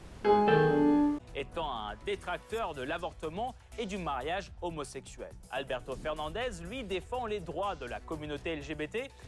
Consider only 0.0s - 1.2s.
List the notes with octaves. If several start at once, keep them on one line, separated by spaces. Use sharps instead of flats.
G#3 G#4
B1 D#3 A4 G5
D4